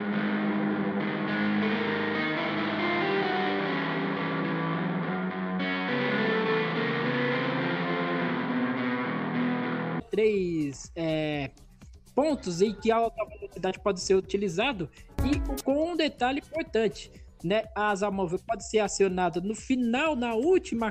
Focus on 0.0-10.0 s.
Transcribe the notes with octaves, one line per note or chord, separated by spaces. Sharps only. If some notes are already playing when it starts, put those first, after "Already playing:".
Already playing: G2 G#3
D#3
G2
G2
D#3
G#2 G#3
G#2
A3
A#3
D#3
D#3 D#4
E4
G#2
E4
D#3
F4
G2 G4
F#4
G2
D4
E3
C#4
G2
E3
E3
F#2
F#2
F#2
F#2 C#4
C#3 B3
G3
G#3
F#2 A3
E2 A3
C#3 A#3
C#3 B3
E2 C4
F3
E2
B2
B2
B2
E2
B2
E2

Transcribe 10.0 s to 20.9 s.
três é, pontos em que a alta velocidade pode ser utilizado e com um detalhe importante, né, a asa móvel pode ser acionada no final, na última